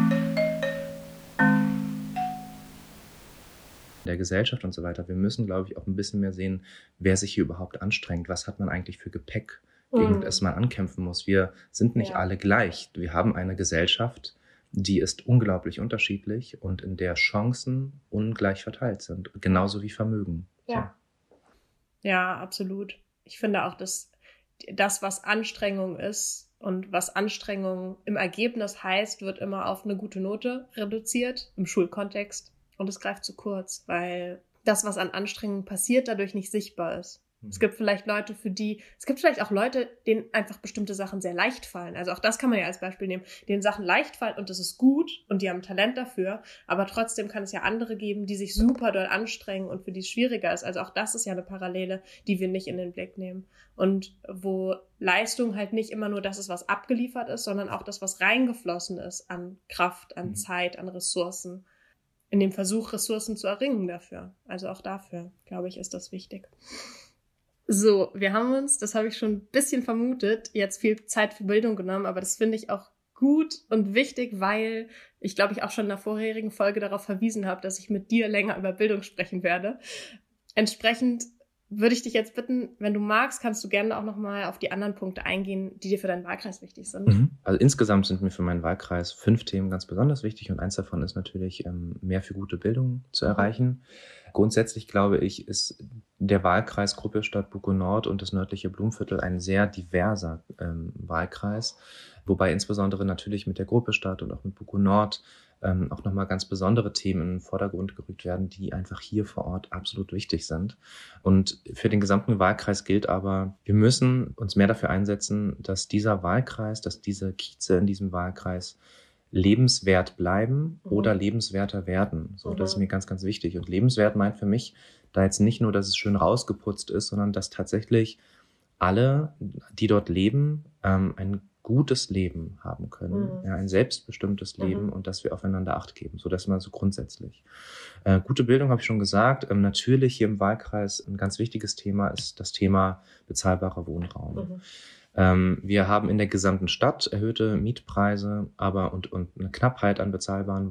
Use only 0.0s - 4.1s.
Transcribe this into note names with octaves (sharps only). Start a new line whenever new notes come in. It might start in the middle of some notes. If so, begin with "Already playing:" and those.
Already playing: E3 A3 C4
C#5
D#5
C#5
D#3 G#3 C4
F#5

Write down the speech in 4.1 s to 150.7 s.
der Gesellschaft und so weiter. Wir müssen, glaube ich, auch ein bisschen mehr sehen, wer sich hier überhaupt anstrengt. Was hat man eigentlich für Gepäck, gegen mhm. das man ankämpfen muss? Wir sind nicht ja. alle gleich. Wir haben eine Gesellschaft, die ist unglaublich unterschiedlich und in der Chancen ungleich verteilt sind, genauso wie Vermögen. Ja, so. ja absolut. Ich finde auch, dass das, was Anstrengung ist, und was Anstrengung im Ergebnis heißt, wird immer auf eine gute Note reduziert im Schulkontext. Und es greift zu kurz, weil das, was an Anstrengung passiert, dadurch nicht sichtbar ist. Es gibt vielleicht Leute, für die, es gibt vielleicht auch Leute, denen einfach bestimmte Sachen sehr leicht fallen. Also auch das kann man ja als Beispiel nehmen, denen Sachen leicht fallen und das ist gut und die haben Talent dafür. Aber trotzdem kann es ja andere geben, die sich super doll anstrengen und für die es schwieriger ist. Also auch das ist ja eine Parallele, die wir nicht in den Blick nehmen. Und wo Leistung halt nicht immer nur das ist, was abgeliefert ist, sondern auch das, was reingeflossen ist an Kraft, an mhm. Zeit, an Ressourcen. In dem Versuch, Ressourcen zu erringen dafür. Also auch dafür, glaube ich, ist das wichtig. So, wir haben uns, das habe ich schon ein bisschen vermutet, jetzt viel Zeit für Bildung genommen, aber das finde ich auch gut und wichtig, weil ich glaube ich auch schon in der vorherigen Folge darauf verwiesen habe, dass ich mit dir länger über Bildung sprechen werde. Entsprechend würde ich dich jetzt bitten, wenn du magst, kannst du gerne auch nochmal auf die anderen Punkte eingehen, die dir für deinen Wahlkreis wichtig sind. Mhm. Also insgesamt sind mir für meinen Wahlkreis fünf Themen ganz besonders wichtig und eins davon ist natürlich, ähm, mehr für gute Bildung zu mhm. erreichen. Grundsätzlich glaube ich, ist der Wahlkreis Gruppe Stadt Buko Nord und das nördliche Blumviertel ein sehr diverser ähm, Wahlkreis, wobei insbesondere natürlich mit der Gruppe Stadt und auch mit Buko Nord ähm, auch nochmal ganz besondere Themen in den Vordergrund gerückt werden, die einfach hier vor Ort absolut wichtig sind. Und für den gesamten Wahlkreis gilt aber, wir müssen uns mehr dafür einsetzen, dass dieser Wahlkreis, dass diese Kieze in diesem Wahlkreis lebenswert bleiben mhm. oder lebenswerter werden. So, mhm. das ist mhm. mir ganz, ganz wichtig. Und lebenswert meint für mich da jetzt nicht nur, dass es schön rausgeputzt ist, sondern dass tatsächlich alle, die dort leben, ähm, ein gutes Leben haben können, mhm. ja, ein selbstbestimmtes Leben mhm. und dass wir aufeinander Acht geben. So, das mal so grundsätzlich. Äh, gute Bildung habe ich schon gesagt. Ähm, natürlich hier im Wahlkreis ein ganz wichtiges Thema ist das Thema bezahlbarer Wohnraum. Mhm. Ähm, wir haben in der gesamten Stadt erhöhte Mietpreise, aber und, und eine Knappheit an bezahlbaren